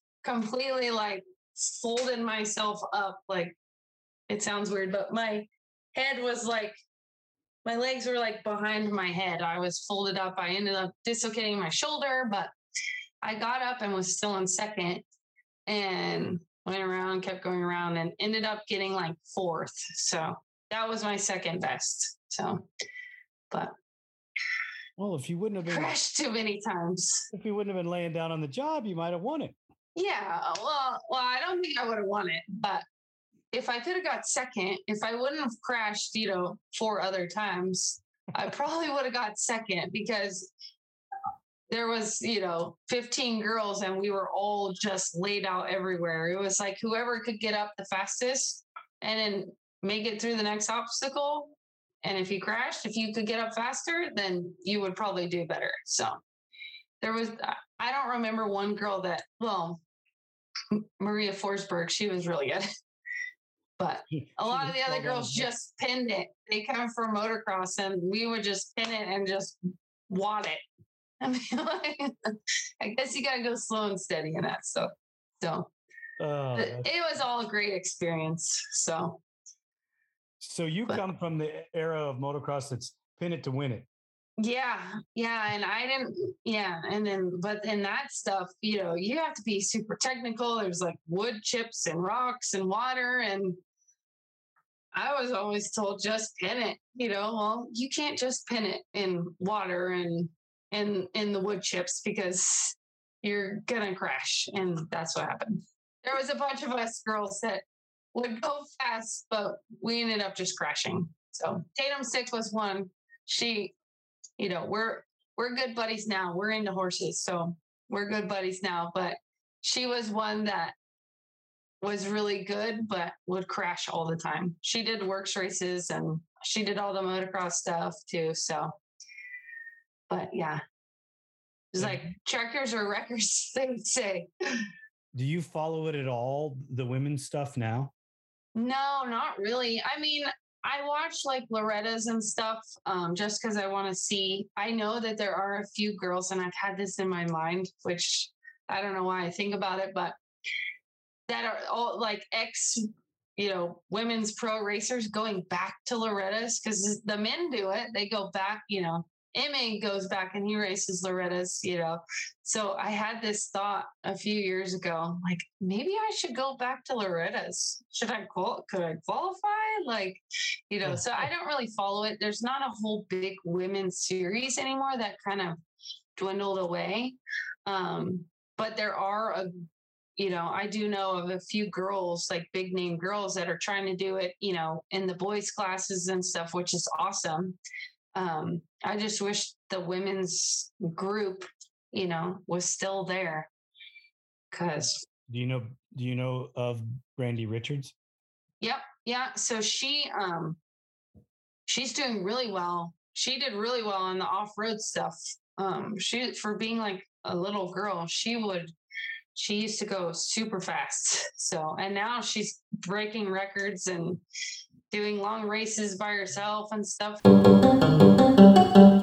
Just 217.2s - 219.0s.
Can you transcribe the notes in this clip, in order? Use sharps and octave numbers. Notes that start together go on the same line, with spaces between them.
G2
G2
C4
D#3
G2
C4
G3
F#4
G3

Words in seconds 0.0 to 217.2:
completely like folded myself up. Like it sounds weird, but my head was like my legs were like behind my head. I was folded up. I ended up dislocating my shoulder, but I got up and was still in second and went around, kept going around, and ended up getting like fourth. So that was my second best. So, but well, if you wouldn't have been crashed too many times, if you wouldn't have been laying down on the job, you might have won it. Yeah, well, well, I don't think I would have won it, but if I could have got second, if I wouldn't have crashed, you know, four other times, I probably would have got second because there was, you know, 15 girls and we were all just laid out everywhere. It was like whoever could get up the fastest and then make it through the next obstacle. And if you crashed, if you could get up faster, then you would probably do better. So there was, I don't remember one girl that, well, Maria Forsberg. She was really good. But a lot of the other girls just pinned it. They come from motocross and we would just pin it and just wad it. I mean, like, I guess you got to go slow and steady in that stuff. So Oh, it, it was all a great experience. So so you but- come from the era of motocross that's pin it to win it. yeah, yeah. And I didn't, yeah. And then, but in that stuff, you know, you have to be super technical. There's like wood chips and rocks and water. And I was always told just pin it, you know, well, you can't just pin it in water and in in the wood chips because you're gonna crash. And that's what happened. There was a bunch of us girls that would go fast, but we ended up just crashing. So Tatum Six was one. She, you know, we're we're good buddies now. We're into horses, so we're good buddies now. But she was one that was really good, but would crash all the time. She did WORCS races and she did all the motocross stuff too. So, but yeah, it's like checkers or wreckers, they would say. Do you follow it at all, the women's stuff now? No, not really. I mean, I watch like Loretta's and stuff um, just because I want to see. I know that there are a few girls, and I've had this in my mind, which I don't know why I think about it, but that are all like ex, you know, women's pro racers going back to Loretta's because the men do it. They go back, you know, Emma goes back and he races Loretta's, you know. So I had this thought a few years ago, like maybe I should go back to Loretta's. Should I qual? Could I qualify? Like, you know. So I don't really follow it. There's not a whole big women's series anymore. That kind of dwindled away. Um, but there are a, you know, I do know of a few girls, like big name girls, that are trying to do it, you know, in the boys' classes and stuff, which is awesome um, I just wish the women's group, you know, was still there. Cause Do you know? Do you know of Brandi Richards? yep, yeah. So she um she's doing really well. She did really well on the off-road stuff. Um, she for being like a little girl, she would she used to go super fast. So and now she's breaking records and doing long races by herself and stuff.